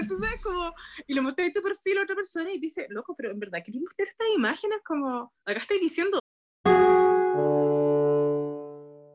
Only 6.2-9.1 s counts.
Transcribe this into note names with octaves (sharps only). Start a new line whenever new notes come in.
F#4 G#4
D3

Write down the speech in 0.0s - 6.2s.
es, es como, y le mostré tu perfil a otra persona y dice, loco, pero en verdad quería mostrar estas imágenes como, acá estáis diciendo